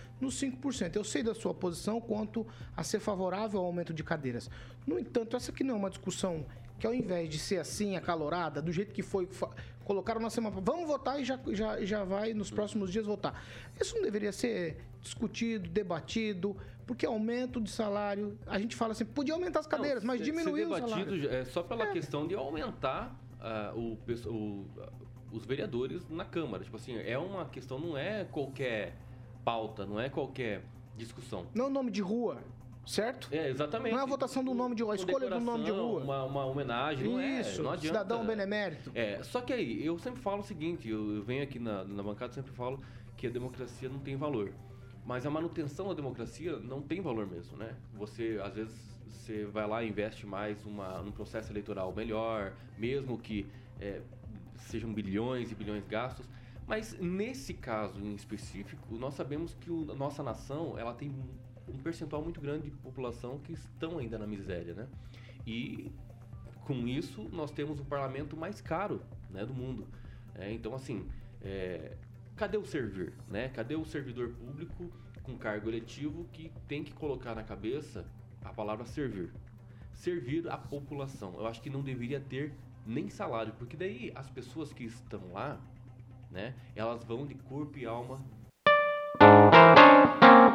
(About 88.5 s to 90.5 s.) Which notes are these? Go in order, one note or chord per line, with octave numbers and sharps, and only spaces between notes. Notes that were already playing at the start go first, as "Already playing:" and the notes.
D5
G#2 D4
E3 A#4 C5
C#4 D4 C5 C#5 D#5 A#5
A#3 C4 C#4